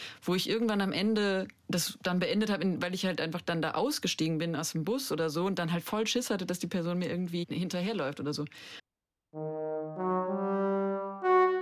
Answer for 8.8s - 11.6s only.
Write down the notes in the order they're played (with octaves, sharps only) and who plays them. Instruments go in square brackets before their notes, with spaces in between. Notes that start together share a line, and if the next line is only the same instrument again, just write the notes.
[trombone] D#3
F#3
G3
F#4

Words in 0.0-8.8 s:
wo ich irgendwann am Ende das dann beendet habe, weil ich halt einfach dann da ausgestiegen bin aus dem Bus oder so und dann halt voll Schiss hatte, dass die Person mir irgendwie hinterherläuft oder so.